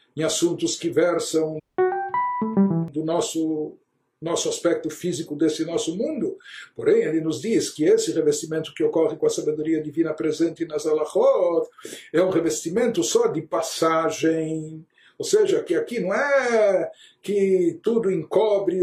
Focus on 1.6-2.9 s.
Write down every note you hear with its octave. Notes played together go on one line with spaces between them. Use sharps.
F#4
G5
B5
A3
G3
E3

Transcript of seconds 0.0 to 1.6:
em assuntos que versam